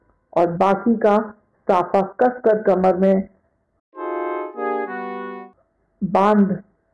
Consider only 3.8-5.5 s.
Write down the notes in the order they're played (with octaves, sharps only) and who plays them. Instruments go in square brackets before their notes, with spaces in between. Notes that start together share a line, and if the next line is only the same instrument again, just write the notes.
[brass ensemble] D#4 F4 F#4 G#4 A4 C5
A#3 D4 G4 G#4
G3 B3 F#4